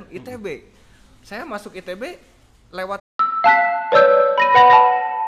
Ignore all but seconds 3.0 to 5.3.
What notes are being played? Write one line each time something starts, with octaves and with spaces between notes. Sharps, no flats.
E6
F5 A5 F#6 B6
B4 C#5 D5 E6 G6
B5 A#6 D#7
B4 F#5 B5 A#6
A5 A#6